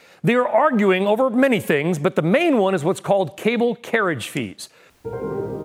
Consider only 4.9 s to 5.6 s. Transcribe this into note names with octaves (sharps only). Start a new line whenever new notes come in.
C2 A#4
C5
C3 D#3 G3 A#4
G4
C2 D#4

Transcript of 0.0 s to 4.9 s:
They are arguing over many things, but the main one is what's called cable carriage fees.